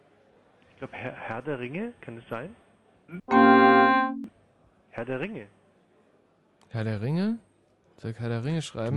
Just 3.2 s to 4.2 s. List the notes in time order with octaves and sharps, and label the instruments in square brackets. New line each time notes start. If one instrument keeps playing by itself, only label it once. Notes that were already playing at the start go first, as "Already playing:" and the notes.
[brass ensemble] A#2 G4 F5 [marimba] A#3 C#4 [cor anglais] C4